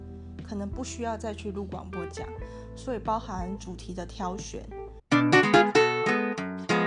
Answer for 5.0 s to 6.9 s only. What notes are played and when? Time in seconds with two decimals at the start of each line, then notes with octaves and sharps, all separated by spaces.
5.11 B2 D4
5.32 D4 F#4
5.43 G#3 B3
5.54 F4 G#4
5.75 B2 F#4 A4
6.06 G#3 B3
6.38 F#2
6.69 F3 G#3 B3